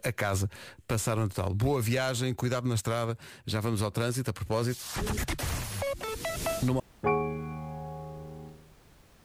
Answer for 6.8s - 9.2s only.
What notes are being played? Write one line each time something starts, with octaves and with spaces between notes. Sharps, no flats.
D#2 G#4 F#5 C#6 D7